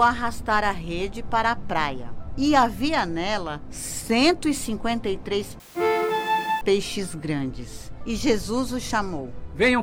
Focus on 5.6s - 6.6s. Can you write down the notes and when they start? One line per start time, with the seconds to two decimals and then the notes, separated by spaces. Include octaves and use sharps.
5.76 F4 A4
6.11 A5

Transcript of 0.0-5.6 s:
a arrastar a rede para a praia. E havia nela 153